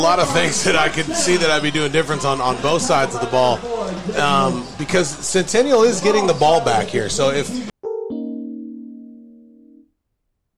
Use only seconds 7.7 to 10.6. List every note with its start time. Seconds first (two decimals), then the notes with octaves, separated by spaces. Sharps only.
7.83 G4 A4 A#4
8.10 A#3 C#4 D#4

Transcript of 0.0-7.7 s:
lot of things that I could see that I'd be doing difference on, on both sides of the ball. Um, because Centennial is getting the ball back here. So if